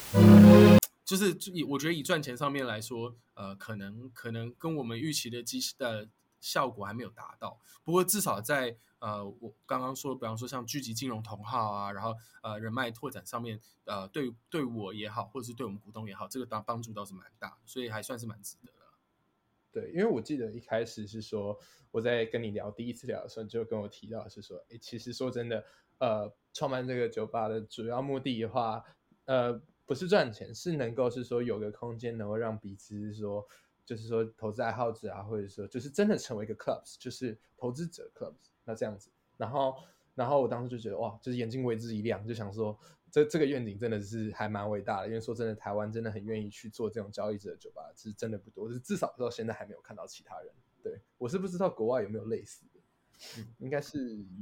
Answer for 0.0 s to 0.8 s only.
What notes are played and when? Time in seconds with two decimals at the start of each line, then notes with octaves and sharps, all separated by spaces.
0.12 G#2 F3 G#3 B4 D5
0.40 G#4 C5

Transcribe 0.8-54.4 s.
就是以我觉得以赚钱上面来说，呃，可能可能跟我们预期的机的效果还没有达到。不过至少在呃，我刚刚说，比方说像聚集金融同号啊，然后呃人脉拓展上面，呃对对我也好，或者是对我们股东也好，这个帮帮助倒是蛮大，所以还算是蛮值得的。对，因为我记得一开始是说我在跟你聊第一次聊的时候，你就跟我提到是说，哎，其实说真的，呃，创办这个酒吧的主要目的的话，呃，不是赚钱，是能够是说有个空间能够让彼此说，就是说投资爱好者啊，或者说就是真的成为一个 clubs，就是投资者 clubs。那这样子，然后，然后我当时就觉得哇，就是眼睛为之一亮，就想说，这这个愿景真的是还蛮伟大的。因为说真的，台湾真的很愿意去做这种交易者的酒吧，是真的不多，是至少到现在还没有看到其他人。对我是不知道国外有没有类似的，应该是，